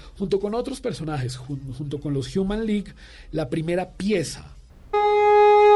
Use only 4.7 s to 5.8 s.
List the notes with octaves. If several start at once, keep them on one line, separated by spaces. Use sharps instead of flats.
G#4